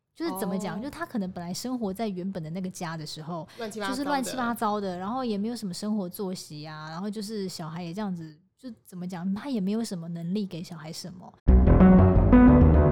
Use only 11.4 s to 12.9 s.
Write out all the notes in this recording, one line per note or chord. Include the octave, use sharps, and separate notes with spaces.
B1
E1
F#3
F#2
G#1
B3
D2
D#2
D2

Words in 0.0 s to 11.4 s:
就是怎么讲？哦、就他可能本来生活在原本的那个家的时候，就是乱七八糟的，然后也没有什么生活作息啊，然后就是小孩也这样子。就怎么讲，他也没有什么能力给小孩什么。